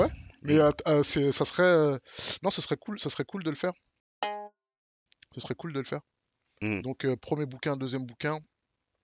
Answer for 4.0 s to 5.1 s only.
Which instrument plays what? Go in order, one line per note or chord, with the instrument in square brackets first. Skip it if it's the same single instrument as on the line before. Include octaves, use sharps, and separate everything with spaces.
[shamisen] G#3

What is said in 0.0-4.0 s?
Mais euh, euh, c'est- ça serait, non, ce serait cool, ça serait cool de le faire.